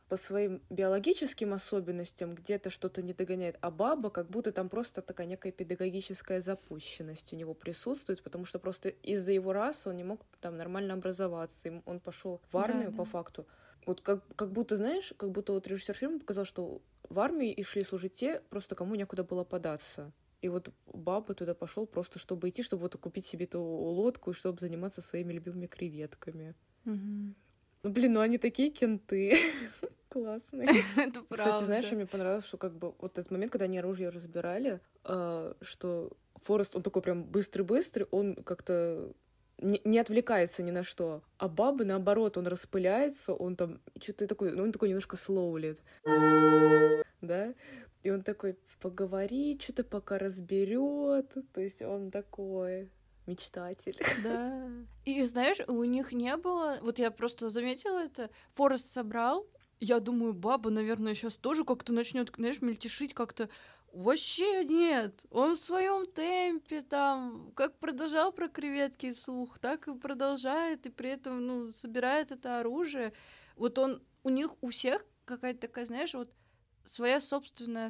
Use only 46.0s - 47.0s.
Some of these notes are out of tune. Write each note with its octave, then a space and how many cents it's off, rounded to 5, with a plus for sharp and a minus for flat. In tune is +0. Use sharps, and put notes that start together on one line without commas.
D#3 +0 A#4 -40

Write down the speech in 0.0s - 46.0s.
по своим биологическим особенностям где-то что-то не догоняет, а баба как будто там просто такая некая педагогическая запущенность у него присутствует, потому что просто из-за его расы он не мог там нормально образоваться, он пошел в армию Да, по да. факту. Вот как, как будто, знаешь, как будто вот режиссер фильма показал, что в армии и шли служить те, просто кому некуда было податься. И вот баба туда пошел просто, чтобы идти, чтобы вот купить себе эту лодку и чтобы заниматься своими любимыми креветками. Ну, блин, ну они такие кенты. Классные. Это правда. Кстати, знаешь, что мне понравилось, что как бы вот этот момент, когда они оружие разбирали, э, что Форест, он такой прям быстрый-быстрый, он как-то не, не отвлекается ни на что. А бабы, наоборот, он распыляется, он там что-то такой, ну, он такой немножко слоулит,